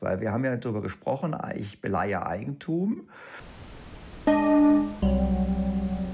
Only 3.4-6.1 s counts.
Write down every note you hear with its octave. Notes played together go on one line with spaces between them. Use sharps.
G#3 D4 D#5
C2 F#3 G3